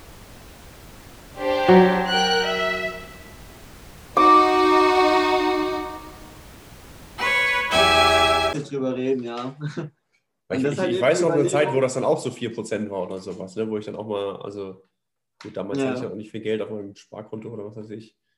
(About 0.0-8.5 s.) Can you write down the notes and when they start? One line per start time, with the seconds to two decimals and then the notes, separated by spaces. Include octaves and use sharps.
1.37 D4 G4 C5
1.68 F#3
2.09 A#4 G5 F#6
2.44 E5
4.17 D#4 F#4 D6
7.19 B4 C#5
7.71 E2 G4 E5 G#5 G#6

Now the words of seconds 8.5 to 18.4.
Man nicht drüber reden, ja. Ich, ich, halt ich weiß noch eine Zeit, wo das dann auch so 4 Prozent war oder sowas, ne? wo ich dann auch mal, also gut, damals ja. hatte ich ja auch nicht viel Geld auf meinem Sparkonto oder was weiß ich.